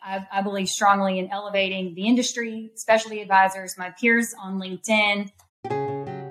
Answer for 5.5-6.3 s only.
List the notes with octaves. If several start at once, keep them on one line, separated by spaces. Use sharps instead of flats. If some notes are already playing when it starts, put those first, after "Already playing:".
G4
C#3 G#4
C#3
F#3 G4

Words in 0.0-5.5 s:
I, I believe strongly in elevating the industry, specialty advisors, my peers on LinkedIn.